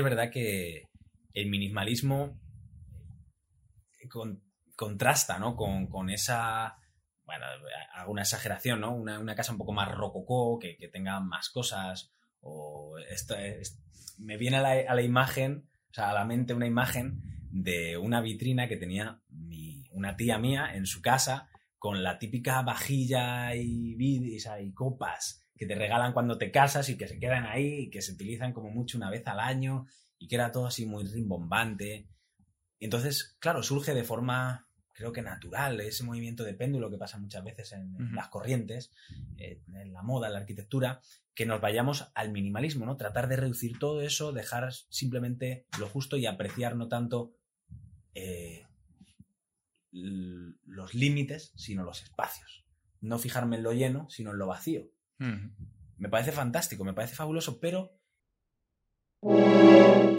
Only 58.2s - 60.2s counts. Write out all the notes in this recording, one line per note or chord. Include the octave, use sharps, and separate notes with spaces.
B2 G3 G#3 E4 C#5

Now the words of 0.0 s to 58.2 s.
verdad que el minimalismo contrasta ¿no? con, esa, bueno, alguna exageración, ¿no? Una, casa un poco más rococó, que, tenga más cosas, o me viene a la, imagen, o sea, a la mente una imagen de una vitrina que tenía una tía mía en su casa con la típica vajilla y, y copas que te regalan cuando te casas y que se quedan ahí y que se utilizan como mucho una vez al año y que era todo así muy rimbombante. Y entonces, claro, surge de forma, creo que natural, ese movimiento de péndulo que pasa muchas veces en, las corrientes, eh, en la moda, en la arquitectura, que nos vayamos al minimalismo, ¿no? Tratar de reducir todo eso, dejar simplemente lo justo y apreciar no tanto eh, los límites, sino los espacios. No fijarme en lo lleno, sino en lo vacío. Me parece fantástico, me parece fabuloso, pero